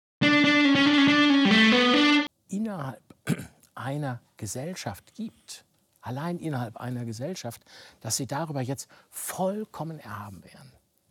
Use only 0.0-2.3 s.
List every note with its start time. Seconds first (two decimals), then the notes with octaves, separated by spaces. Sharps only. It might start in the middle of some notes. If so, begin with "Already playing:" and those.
0.22 D4
0.44 D4
0.65 C#4
0.75 C#4
0.86 D4
0.98 C#4
1.08 D4
1.30 C#4
1.45 G3
1.51 A3
1.72 B3
1.93 D4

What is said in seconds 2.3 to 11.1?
innerhalb einer Gesellschaft gibt, allein innerhalb einer Gesellschaft, dass sie darüber jetzt vollkommen erhaben wären.